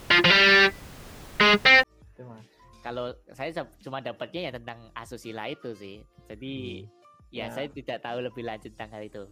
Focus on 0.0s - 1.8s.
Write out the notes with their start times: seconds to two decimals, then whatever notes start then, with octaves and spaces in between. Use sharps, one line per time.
0.11 F3
0.25 F3
0.30 G3
1.41 G#3
1.66 C4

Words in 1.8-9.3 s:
itu mas Kalau saya sa- cuma dapatnya ya tentang asusila itu sih. Jadi ya Ya. saya tidak tahu lebih lanjut tentang hal itu.